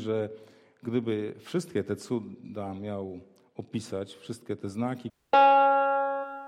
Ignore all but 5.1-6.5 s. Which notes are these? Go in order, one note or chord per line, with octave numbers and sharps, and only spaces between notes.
C#4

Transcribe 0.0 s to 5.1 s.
że gdyby wszystkie te cuda miał opisać, wszystkie te znaki,